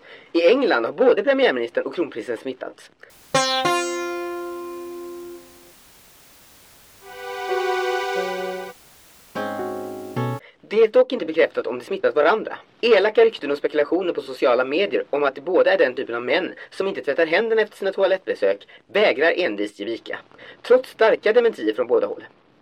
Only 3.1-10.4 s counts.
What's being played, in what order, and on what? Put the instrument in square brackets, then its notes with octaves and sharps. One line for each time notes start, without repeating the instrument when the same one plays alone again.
[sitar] C4
F4
[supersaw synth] G4 B4 F#5
[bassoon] F#4
F#3
[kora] G#2 C4 C#4
[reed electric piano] F#4
[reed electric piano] B2 [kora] C#4 A4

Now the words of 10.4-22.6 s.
Det är dock inte bekräftat om de smittat varandra. Elaka rykten och spekulationer på sociala medier om att de båda är den typen av män som inte tvättar händerna efter sina toalettbesök vägrar envist ge vika. Trots starka dementier från båda håll.